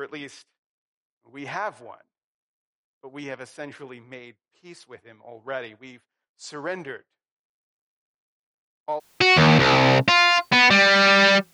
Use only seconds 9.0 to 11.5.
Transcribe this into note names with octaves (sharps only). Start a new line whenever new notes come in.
F#4
D#2
C2
F4
B3
G3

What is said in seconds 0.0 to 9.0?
at least we have one, but we have essentially made peace with him already. We've surrendered. All